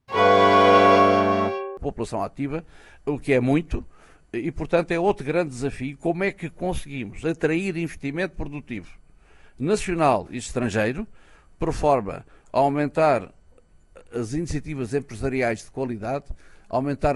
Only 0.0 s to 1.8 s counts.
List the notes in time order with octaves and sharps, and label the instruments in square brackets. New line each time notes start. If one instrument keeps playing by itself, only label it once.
[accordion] G2 A3 [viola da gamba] G4 C#5 [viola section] B4 [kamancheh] F5 C#6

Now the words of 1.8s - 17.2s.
população ativa, o que é muito, e portanto é outro grande desafio, como é que conseguimos atrair investimento produtivo nacional e estrangeiro, por forma a aumentar as iniciativas empresariais de qualidade, aumentar